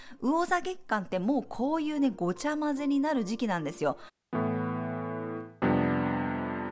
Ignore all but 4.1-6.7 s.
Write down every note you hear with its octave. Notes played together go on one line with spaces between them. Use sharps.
A2 E3 B3
F2 C3 G3 B3 D4